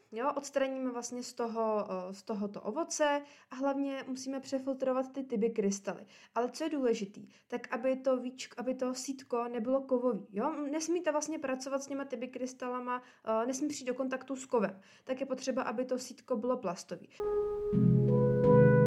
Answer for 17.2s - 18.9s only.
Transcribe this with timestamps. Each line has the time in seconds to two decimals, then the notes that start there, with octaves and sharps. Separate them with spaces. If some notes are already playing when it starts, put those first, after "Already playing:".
Already playing: G#4
17.73 C3 F3 G#3
18.08 B4
18.44 C3 D#3 G#3 B4